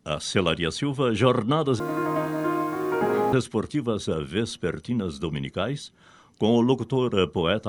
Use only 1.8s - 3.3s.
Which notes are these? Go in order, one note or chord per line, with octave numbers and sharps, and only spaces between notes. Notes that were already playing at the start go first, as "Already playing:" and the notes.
Already playing: D#3 A#3 C#4 F4
D#4
F4
D#4
D#4
F4
F#4
A#4
A#2 G#3 C4 G#4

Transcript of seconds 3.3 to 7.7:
Esportivas Vespertinas Dominicais, com o locutor uh, poeta